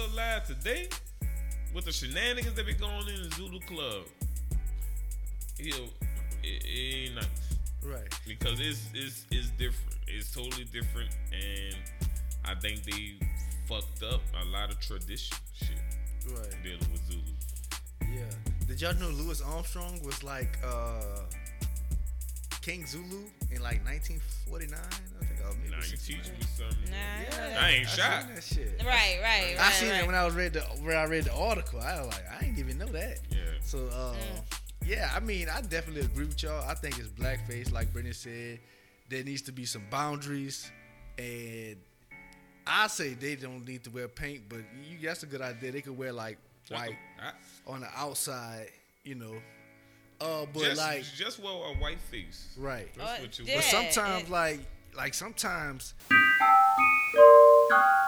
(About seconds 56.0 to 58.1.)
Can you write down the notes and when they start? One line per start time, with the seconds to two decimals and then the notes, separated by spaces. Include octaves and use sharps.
56.11 D#6 G6 G#6 B6 D7 F7
56.40 G5 A5 E6
56.78 D#6 C#7 D#7
57.14 A#4 D5 C6
57.70 G5 C#6 D#6 F6 F#6 G#6